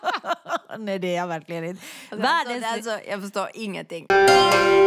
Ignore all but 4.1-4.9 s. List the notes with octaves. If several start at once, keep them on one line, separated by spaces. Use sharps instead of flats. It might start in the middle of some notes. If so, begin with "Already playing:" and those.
Already playing: G3
F4
G3